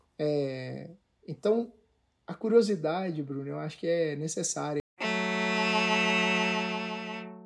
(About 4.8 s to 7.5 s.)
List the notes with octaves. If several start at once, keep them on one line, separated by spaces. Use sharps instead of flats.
F#3 A3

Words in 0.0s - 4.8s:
É, então, a curiosidade, Bruno, eu acho que é necessária